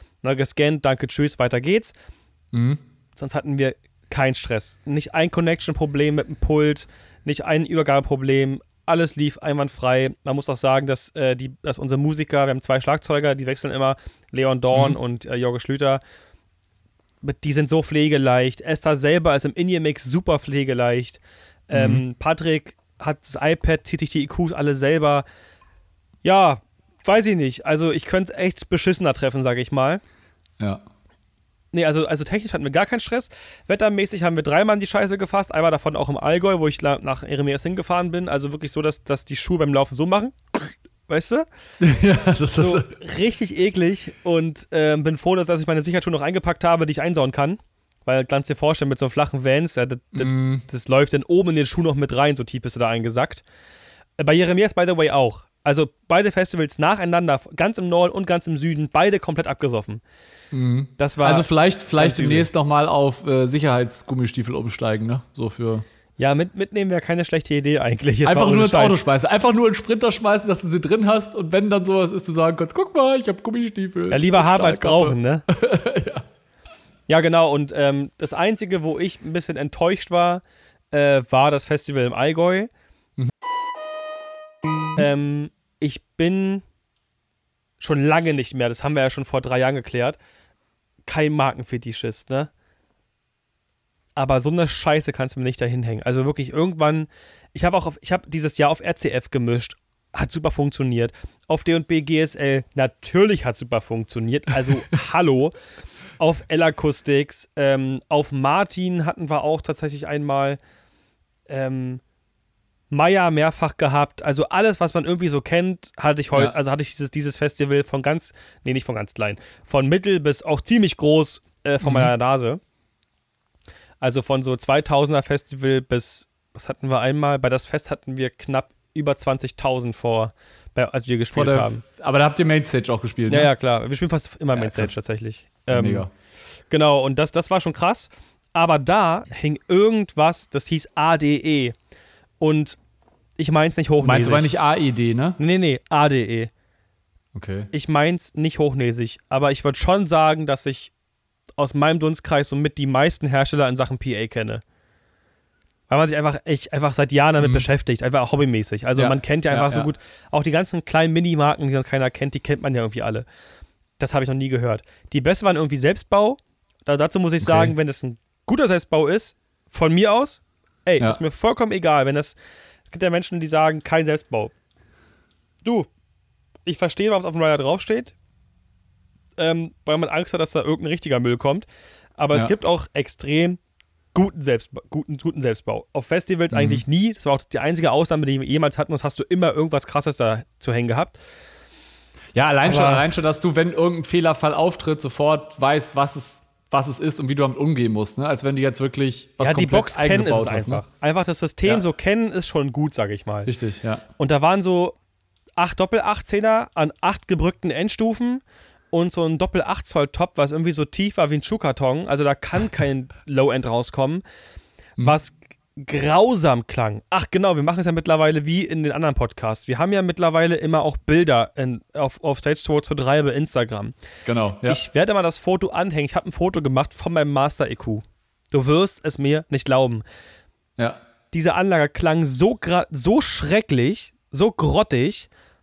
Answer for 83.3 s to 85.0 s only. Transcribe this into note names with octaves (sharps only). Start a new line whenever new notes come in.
B5
D#5
D#3 B5 D#6